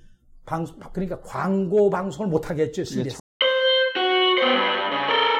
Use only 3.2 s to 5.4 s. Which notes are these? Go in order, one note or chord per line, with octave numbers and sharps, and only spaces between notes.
C5
F#4
B3 C5
G2
C#3
A4 A#4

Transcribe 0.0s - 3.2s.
방송 그러니까 광고 방송을 못. 이게 CBS.